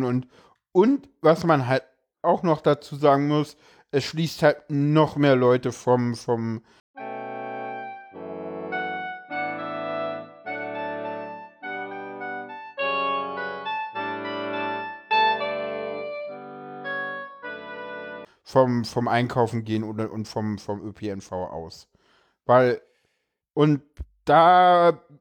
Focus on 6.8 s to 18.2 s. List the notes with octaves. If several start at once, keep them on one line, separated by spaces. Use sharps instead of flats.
B2 A3 C#4 G5
F#2 E3 A3
F#5
A2 E3 B3 D4 F#5
E5
A2 F#3 A3 D4 F#5
A5
A5
B2 G3 B3 D4 F#5
G5
F#5
A5
F#2 C#3 G3 C#4 C#5
B4
A5
A2 G3 D4 A5
B5
A5
G2 D3 A3 A5
D5
D3 G3 B3
C#5
F#2 D3 A3 D4 B4